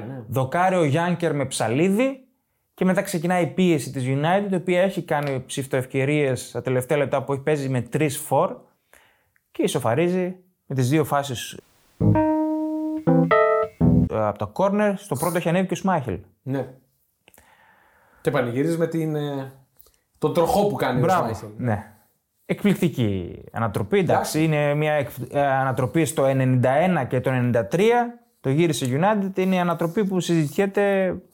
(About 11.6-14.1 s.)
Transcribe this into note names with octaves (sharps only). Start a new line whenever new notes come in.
A1 G#2
D#4
E3 C4
A4 D#5 E5
B1 E2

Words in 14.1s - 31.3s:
από το corner. Στο πρώτο έχει ανέβει και ο Σμάχελ. Ναι. Και πανηγυρίζεις με την, ε, τον τροχό που κάνει ο Μπράβο. Σμάιχελ. Ναι. Εκπληκτική ανατροπή. Εντάξει, είναι μια εκ- ε, ανατροπή στο 91 και το 93. Το γύρισε η United. Είναι η ανατροπή που συζητιέται